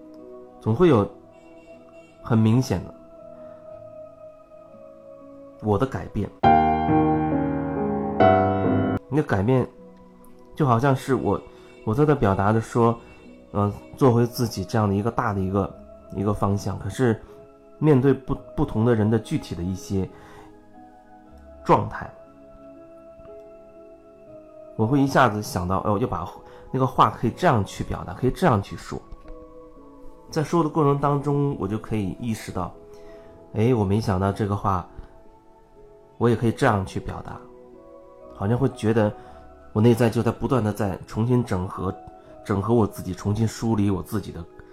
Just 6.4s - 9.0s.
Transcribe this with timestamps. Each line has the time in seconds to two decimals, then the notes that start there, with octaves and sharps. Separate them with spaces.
6.43 D#2 F5 G5
6.88 D#3
7.32 C#4
7.76 G#3
8.20 G2 E5 F#5
8.64 G#1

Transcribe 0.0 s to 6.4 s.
总会有很明显的我的改变。